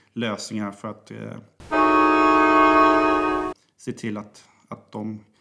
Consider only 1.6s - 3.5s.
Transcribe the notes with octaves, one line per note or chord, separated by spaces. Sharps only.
D#4 E4 F#4 G#4 A4 C#5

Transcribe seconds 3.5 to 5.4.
se till att, att de